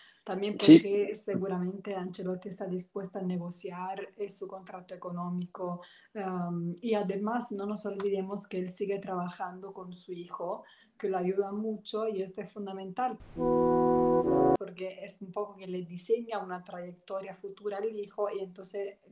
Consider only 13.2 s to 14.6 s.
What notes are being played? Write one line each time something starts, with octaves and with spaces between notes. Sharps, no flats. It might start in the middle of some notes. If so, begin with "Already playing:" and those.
E3 B3 F#4 B4
E2 C#3 E3 B3 F#4